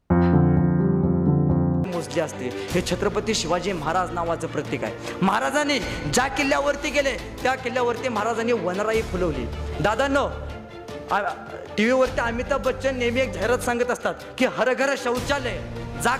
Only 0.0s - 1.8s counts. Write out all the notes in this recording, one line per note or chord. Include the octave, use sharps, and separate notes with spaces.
F2
D3
F2
G3
F2
D3
F2